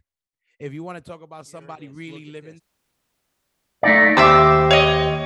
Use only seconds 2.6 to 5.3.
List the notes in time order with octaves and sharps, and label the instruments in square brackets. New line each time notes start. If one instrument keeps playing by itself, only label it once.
[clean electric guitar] A3 D#4 D5
[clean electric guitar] D#2 G4 C5 [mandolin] E5 D6 E6
[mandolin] C#5 D#5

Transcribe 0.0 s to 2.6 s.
if you want to talk about somebody really living this.